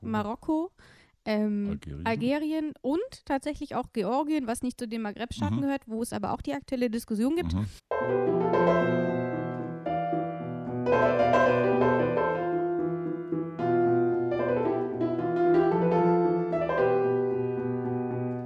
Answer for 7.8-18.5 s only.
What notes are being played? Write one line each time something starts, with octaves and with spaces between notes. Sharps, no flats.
A4 C5
B2
G4 B4
F3 E4 G4
F4 A4
F3 A4 C5
C5 E5
B2
B2
E3
E3
E3 D5 F5
E3
B2
B2
B4
B2 A4 C5
E5
B4 D5
B2 D5 F5
C5 E5
B2 B4 D5
G4 B4
B2
A4 C5
E3 B4 D5
A4 C5
E3
F4
E3
E3
E3
E3
B2 F4
B2
B2
D5
B2 C5
B4
A4
B2 E4 G4
B2
E4
E3 F4
F4
E3
E4 G4
F3 A4
B4
F4 A4
F3
E3
E3 E5
D5
C5
B2 G4 B4
B2
B2
B2
B2
B2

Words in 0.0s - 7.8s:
Marokko, ähm, Algerien. Algerien. und tatsächlich auch Georgien, was nicht zu den Maghreb-Staaten Mhm. gehört, wo es aber auch die aktuelle Diskussion gibt. Mhm.